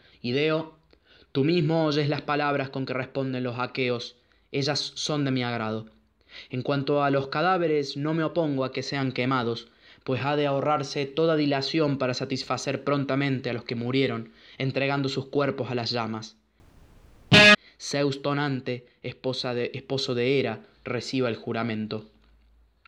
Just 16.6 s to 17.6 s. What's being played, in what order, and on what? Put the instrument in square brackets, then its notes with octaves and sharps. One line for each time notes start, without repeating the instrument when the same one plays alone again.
[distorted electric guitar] G#3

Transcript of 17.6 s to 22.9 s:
Zeus tonante, esposa de, esposo de Hera, reciba el juramento.